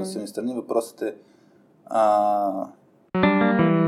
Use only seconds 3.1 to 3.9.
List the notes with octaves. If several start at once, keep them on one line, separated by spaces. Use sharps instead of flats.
F#3
G3 D4
A#3
E3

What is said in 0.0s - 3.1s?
на силни страни, въпросът е а,